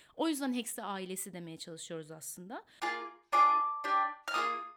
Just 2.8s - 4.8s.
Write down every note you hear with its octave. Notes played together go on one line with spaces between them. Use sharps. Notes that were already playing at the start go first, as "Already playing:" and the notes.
A#3 F4 G#4
D4 F4 G#4 D6
D4 G4
F6
A#3 F4 G#4 D#6